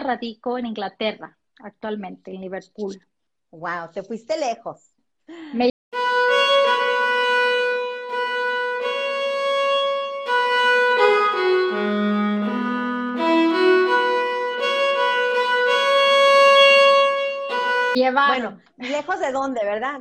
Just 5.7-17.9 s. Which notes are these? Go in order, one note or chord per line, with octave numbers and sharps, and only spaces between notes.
B4
C#5
B4
B4
C#5
B4
G#4
F#4
G#3
B3
E4
F#4
B4
C#5
B4
B4
C#5
B4